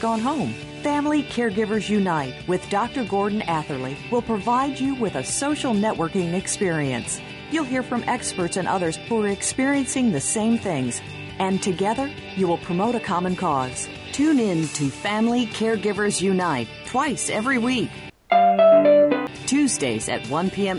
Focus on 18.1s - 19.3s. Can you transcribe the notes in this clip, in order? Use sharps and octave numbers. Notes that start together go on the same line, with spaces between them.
G3 F5
E5
D3
D5
C4 B4